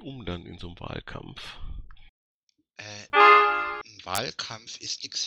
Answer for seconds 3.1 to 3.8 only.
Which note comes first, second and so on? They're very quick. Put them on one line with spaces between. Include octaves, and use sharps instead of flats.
D4 G#4 F4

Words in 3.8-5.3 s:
ein Wahlkampf ist nichts